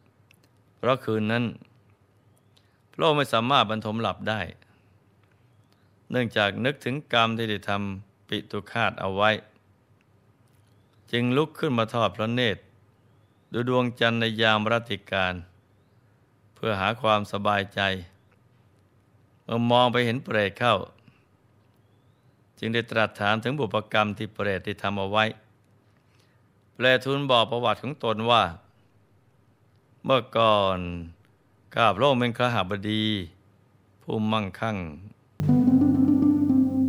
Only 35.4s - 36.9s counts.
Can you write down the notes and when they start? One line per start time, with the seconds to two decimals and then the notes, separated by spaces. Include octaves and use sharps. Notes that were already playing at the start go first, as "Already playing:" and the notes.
Already playing: G2 D3
35.49 B3
35.67 C4
35.81 D4
35.94 C4
36.08 D4
36.22 D4
36.49 C4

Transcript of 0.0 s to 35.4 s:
เพราะคืนนั้นพระองค์ไม่สามารถบรรทมหลับได้เนื่องจากนึกถึงกรรมที่ได้ทำปิตุคาตเอาไว้จึงลุกขึ้นมาทอดพระเนตรดูดวงจันทร์ในยามรัติการเพื่อหาความสบายใจเมื่อมองไปเห็นเปรตเข้าจึงได้ตรัสถามถึงบุพกรรมที่เปรตได้ทำเอาไว้เปรตทูลบอกประวัติของตนว่าเมื่อก่อนข้าพระองค์เป็นขหบดีผู้มั่งคั่ง